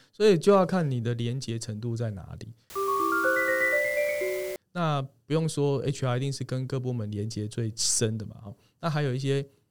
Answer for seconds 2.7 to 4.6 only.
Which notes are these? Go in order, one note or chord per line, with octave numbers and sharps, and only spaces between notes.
G4 D6
C#6
E4 D6
F6
C5 F#6
B6
C5 A#6
B6
D5 B6
C7
D5 D7
C#7
F#4 C7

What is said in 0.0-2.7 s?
所以就要看你的连接程度在哪里。